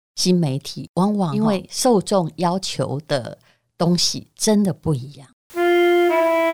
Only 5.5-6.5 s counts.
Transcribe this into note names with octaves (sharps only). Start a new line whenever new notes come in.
F4
E4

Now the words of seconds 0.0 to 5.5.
新媒体，往往因为受众要求的东西真的不一样，